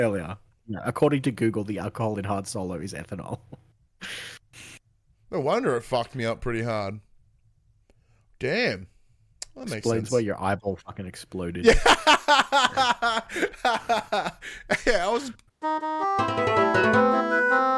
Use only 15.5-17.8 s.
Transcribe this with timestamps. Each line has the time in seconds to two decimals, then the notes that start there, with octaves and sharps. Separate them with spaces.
15.63 D#4
15.81 D#4
16.00 G4
16.18 C4 E4
16.28 C4
16.37 B3 E5
16.47 A3
16.56 G3 E4
16.74 F#3 B4
16.84 A3
16.93 B3 C4
17.12 E4
17.31 B4
17.50 C4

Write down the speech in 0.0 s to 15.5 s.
earlier. Yeah, according to Google, the alcohol in hard solo is ethanol. No wonder it fucked me up pretty hard. Damn. That makes Explains sense. why your eyeball fucking exploded. yeah, I was.